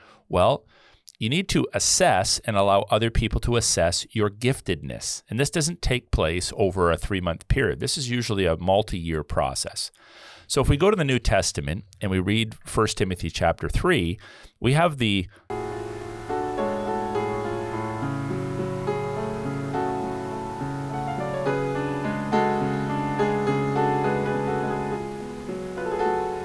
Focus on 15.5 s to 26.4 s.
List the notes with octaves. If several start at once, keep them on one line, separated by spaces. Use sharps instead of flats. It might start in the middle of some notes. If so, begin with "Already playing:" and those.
Already playing: A2 F4 F#4 G#4
F4
F4
D4 F#4 A4
G#3 A4 C#5
A2 F#4 A4
A2 G#4
F4
A2
C#3
F#3
F#3
F#3 G#4
A3
C#3
C#3 F#4 A4
F#3
A3
C#3
A3 F#5
F5
F#3 D5
C#5
C#3 G#4 B4
D4
G#3
G#3 F#4 A4
C#3
D4
G#3 G#4
C#3 G#4
D4 F#4 A4
G#3 G#4 B4
G#4 B4
C#3
F#4 A4
G#3
G#4
F4 G#4
B3
F#3
F4 B4
A4
G#4
F#4 A4
F#3